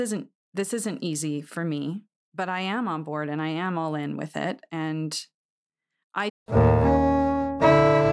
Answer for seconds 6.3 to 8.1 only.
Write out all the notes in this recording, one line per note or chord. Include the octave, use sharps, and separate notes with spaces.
D#2 A2
C#4
D3 E4